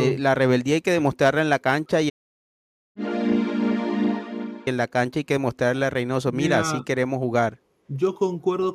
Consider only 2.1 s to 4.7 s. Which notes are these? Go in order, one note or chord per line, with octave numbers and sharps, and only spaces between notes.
G#3 A#3 D4 F4 A#4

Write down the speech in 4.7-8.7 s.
en la cancha hay que demostrarle a Reynoso, mira, Mira, así queremos jugar. Yo concuerdo